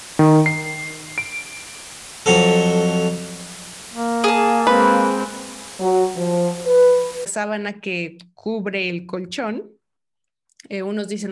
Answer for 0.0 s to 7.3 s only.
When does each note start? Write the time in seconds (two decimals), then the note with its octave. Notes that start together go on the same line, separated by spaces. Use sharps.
0.19 D#3
0.46 C7
1.18 D7
2.26 F2 F#3 A4
3.94 A#3
4.24 G#4 A5
4.67 G#3 C4 B4
5.79 F#3
6.16 F3
6.65 B4